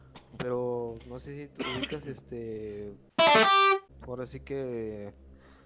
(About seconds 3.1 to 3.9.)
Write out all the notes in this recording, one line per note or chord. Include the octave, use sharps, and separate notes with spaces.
E4
D4
A3
G4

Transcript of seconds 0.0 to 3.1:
Pero no sé si tú ubicas este,